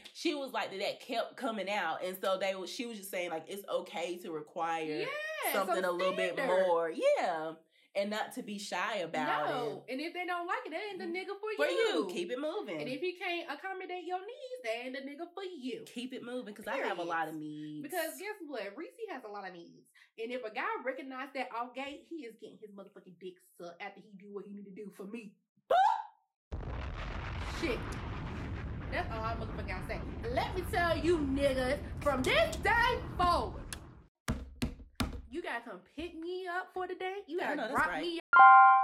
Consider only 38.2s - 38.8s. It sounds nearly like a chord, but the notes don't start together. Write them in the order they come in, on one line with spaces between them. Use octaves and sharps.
F6 C6 G5